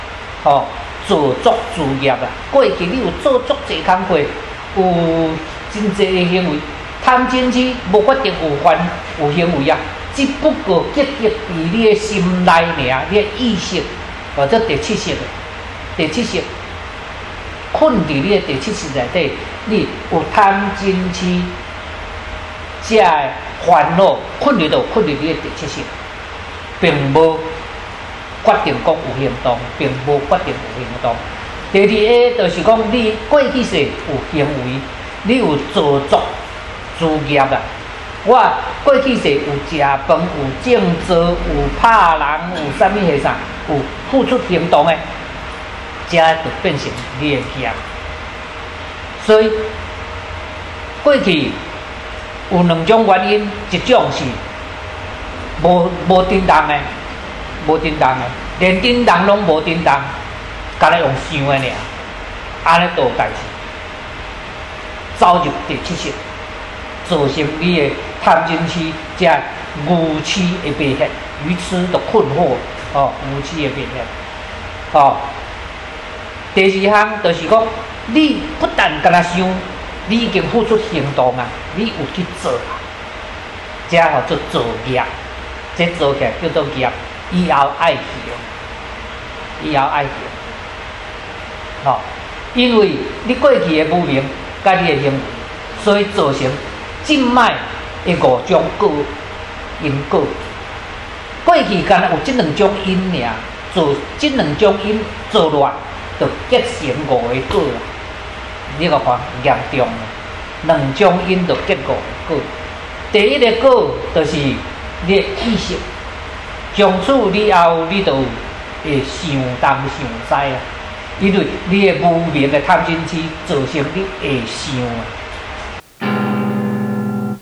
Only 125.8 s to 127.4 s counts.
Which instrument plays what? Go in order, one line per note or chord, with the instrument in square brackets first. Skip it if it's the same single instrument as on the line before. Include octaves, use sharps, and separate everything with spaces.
[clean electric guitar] A2 C3 G3 G#3 B3